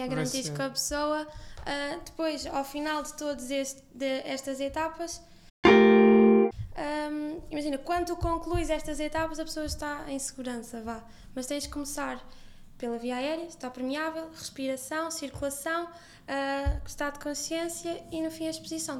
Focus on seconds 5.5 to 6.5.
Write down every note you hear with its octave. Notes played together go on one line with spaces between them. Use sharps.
A3 F4 G4 A#4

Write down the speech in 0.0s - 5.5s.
É ser. que a pessoa. ah, depois, ao final de todas estas etapas,